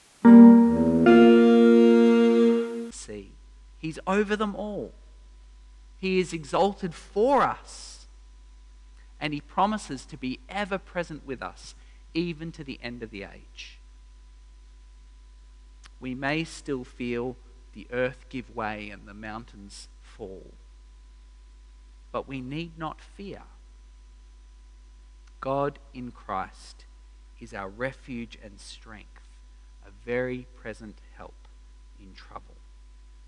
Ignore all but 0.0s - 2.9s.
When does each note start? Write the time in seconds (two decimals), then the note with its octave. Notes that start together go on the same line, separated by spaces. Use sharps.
0.25 G3 A#3
0.66 E2
1.06 A#3 F4